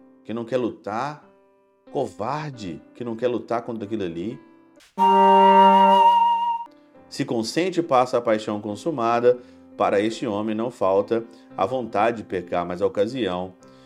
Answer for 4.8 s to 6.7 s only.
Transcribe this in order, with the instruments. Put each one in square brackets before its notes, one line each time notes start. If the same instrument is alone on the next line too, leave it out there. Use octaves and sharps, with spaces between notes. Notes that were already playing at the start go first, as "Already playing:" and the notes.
[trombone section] G3 [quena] A#5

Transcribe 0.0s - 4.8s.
que não quer lutar, covarde que não quer lutar contra aquilo ali.